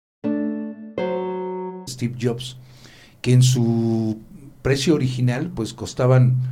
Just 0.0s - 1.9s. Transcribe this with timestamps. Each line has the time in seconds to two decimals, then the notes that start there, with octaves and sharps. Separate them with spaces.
0.24 A3 D4
0.98 F#3 C5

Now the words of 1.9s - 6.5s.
Steve Jobs que en su precio original pues costaban